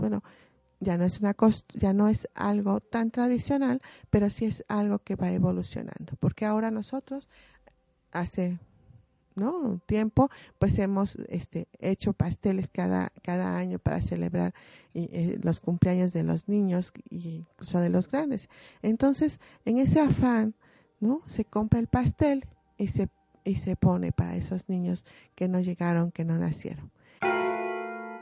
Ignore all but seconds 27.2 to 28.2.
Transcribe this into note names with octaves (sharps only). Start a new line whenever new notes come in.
A3 F4 F#4 A#4 B4 F5 G5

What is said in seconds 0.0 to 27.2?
Bueno, ya no es una ya no es algo tan tradicional, pero sí es algo que va evolucionando, porque ahora nosotros hace ¿no? tiempo, pues hemos este, hecho pasteles cada, cada año para celebrar eh, los cumpleaños de los niños y incluso de los grandes. Entonces, en ese afán, ¿no? Se compra el pastel y se, y se pone para esos niños que no llegaron, que no nacieron.